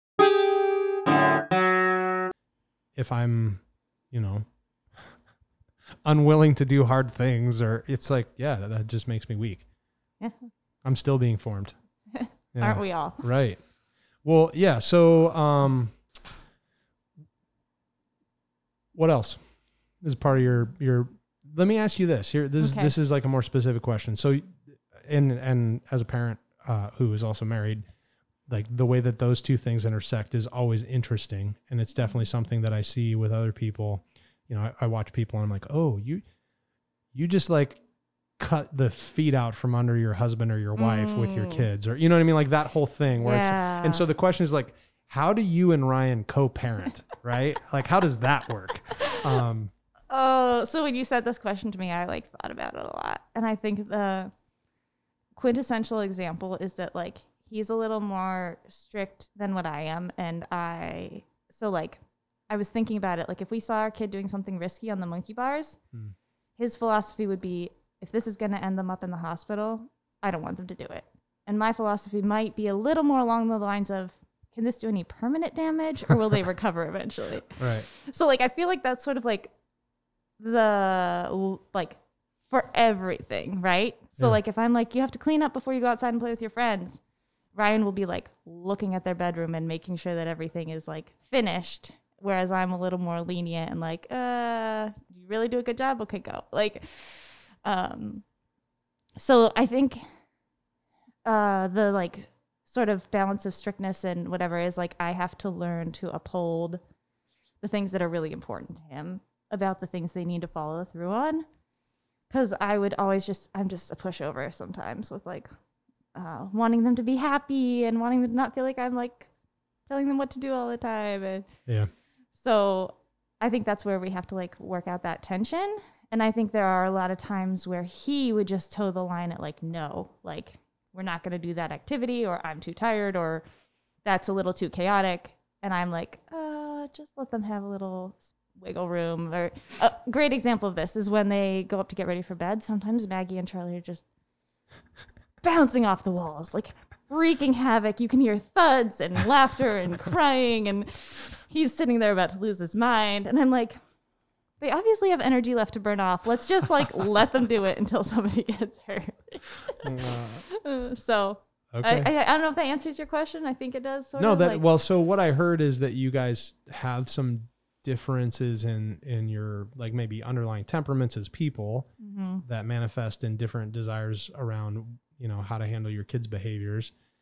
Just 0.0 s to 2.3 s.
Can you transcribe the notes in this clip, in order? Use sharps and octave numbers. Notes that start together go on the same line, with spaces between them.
G4 G#4
F#2 A2 D3
F#3